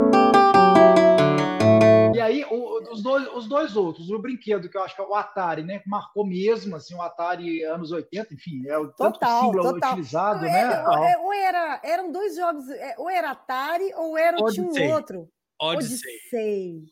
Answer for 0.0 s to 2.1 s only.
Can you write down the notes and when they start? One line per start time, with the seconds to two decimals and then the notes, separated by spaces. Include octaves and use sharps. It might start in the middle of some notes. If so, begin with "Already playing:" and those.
Already playing: A3 B3 C#4
0.13 G4
0.34 G4
0.54 F#3 G4
0.75 F#3 E4
0.96 E4
1.18 D3
1.38 F#3
1.60 A2 A3
1.81 A3